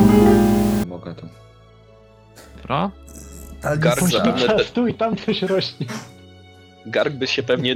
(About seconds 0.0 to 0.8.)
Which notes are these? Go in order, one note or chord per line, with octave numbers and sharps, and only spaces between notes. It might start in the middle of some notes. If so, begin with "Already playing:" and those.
Already playing: A#1 G#2 G3 G4
G#4
F4
G4